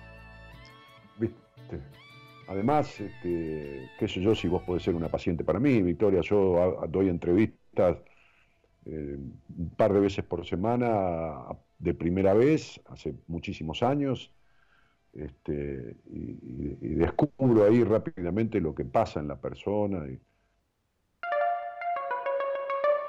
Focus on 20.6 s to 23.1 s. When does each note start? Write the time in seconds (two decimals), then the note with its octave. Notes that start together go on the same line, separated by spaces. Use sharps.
21.23 F5
21.32 D5
21.41 F5
21.81 F5
21.96 C#5
22.11 B4
22.26 C#5
22.40 C#5
22.55 C#5
22.70 C#5
22.84 D5